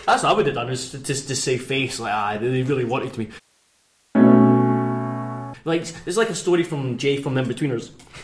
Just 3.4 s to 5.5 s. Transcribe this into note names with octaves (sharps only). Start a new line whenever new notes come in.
B2 A3 C#4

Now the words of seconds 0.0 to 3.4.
That's what I would have done is to, to, to save face. Like, ah, they really wanted me.